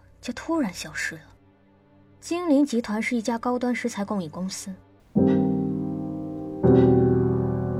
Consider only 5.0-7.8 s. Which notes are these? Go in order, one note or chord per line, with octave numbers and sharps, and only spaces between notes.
G2 D#3 G3 C4 D#4
E2 B2 G3 C4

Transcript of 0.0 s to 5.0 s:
就突然消失了。精灵集团是一家高端食材供应公司，